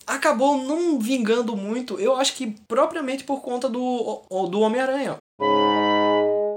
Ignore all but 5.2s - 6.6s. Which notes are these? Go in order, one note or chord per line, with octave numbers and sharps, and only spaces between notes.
G#2 C#3 B5
G#3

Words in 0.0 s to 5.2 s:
acabou não vingando muito, eu acho que propriamente por conta do, o- do Homem-Aranha.